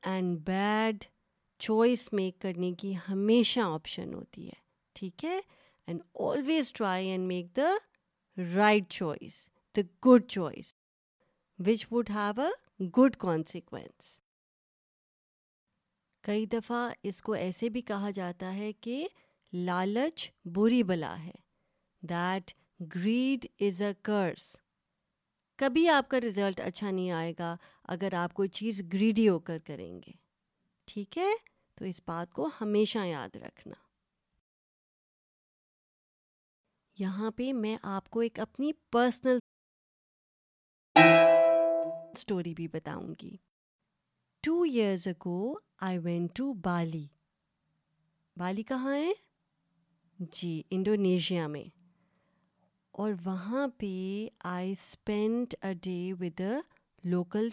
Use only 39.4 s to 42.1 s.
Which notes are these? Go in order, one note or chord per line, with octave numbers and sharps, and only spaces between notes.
E3 E4 C5 E5 G5 G#5